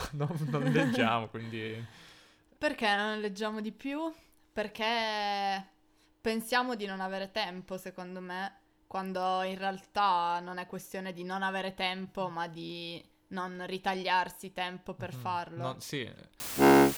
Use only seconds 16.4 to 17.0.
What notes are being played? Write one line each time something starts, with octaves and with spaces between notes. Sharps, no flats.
C#2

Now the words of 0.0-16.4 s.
non, non leggiamo, quindi... Perché non leggiamo di più? Perché pensiamo di non avere tempo, secondo me, quando in realtà non è questione di non avere tempo, ma di non ritagliarsi tempo per mm, farlo. No, sì,